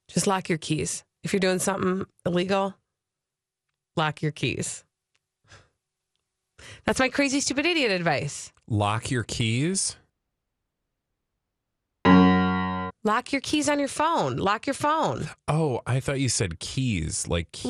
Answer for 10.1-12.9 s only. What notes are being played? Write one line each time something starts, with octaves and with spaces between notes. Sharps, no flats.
F#2